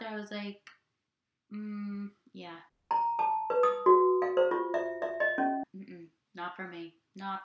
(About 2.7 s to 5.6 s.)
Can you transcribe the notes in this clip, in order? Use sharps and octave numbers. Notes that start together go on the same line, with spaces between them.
A#5
A5
B4
D#6
F#4
F5
C5
F4
E5
E5
D#5
C#4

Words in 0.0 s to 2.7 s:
there. I was like, mm, yeah,